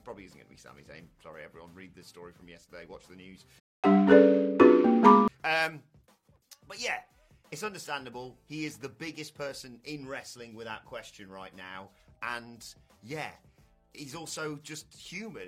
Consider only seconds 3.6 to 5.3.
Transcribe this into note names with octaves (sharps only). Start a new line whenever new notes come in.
G3 D4 G4 F#5
C#4 G#4 A4 B4 D5
C4 D4 F4 F#4 G#4 B4
A#3
G#3 B3 G#4 A#5 B5 D6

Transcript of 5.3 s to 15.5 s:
Um, but yeah, it's understandable. He is the biggest person in wrestling without question right now. And yeah, he's also just human.